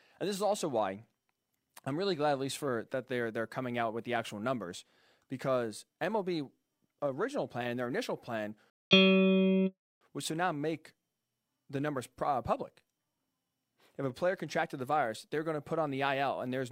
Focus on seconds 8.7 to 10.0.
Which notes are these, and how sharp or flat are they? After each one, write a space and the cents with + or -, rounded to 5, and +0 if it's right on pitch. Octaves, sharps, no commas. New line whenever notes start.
F#3 +45